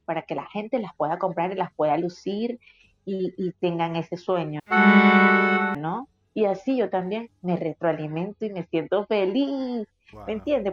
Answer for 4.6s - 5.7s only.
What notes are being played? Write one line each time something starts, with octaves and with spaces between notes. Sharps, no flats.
G3 G#3 F#4 A4 F#5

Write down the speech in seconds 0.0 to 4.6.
para que la gente las pueda comprar y las pueda lucir y, y tengan ese sueño,